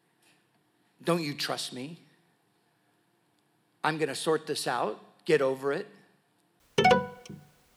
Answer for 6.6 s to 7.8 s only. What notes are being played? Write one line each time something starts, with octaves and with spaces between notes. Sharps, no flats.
A4
F#5
B4